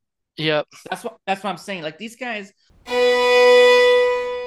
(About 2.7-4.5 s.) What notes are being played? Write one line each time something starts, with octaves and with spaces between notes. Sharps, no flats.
B3 B4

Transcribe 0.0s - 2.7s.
yep. That's what that's what I'm saying. Like these guys,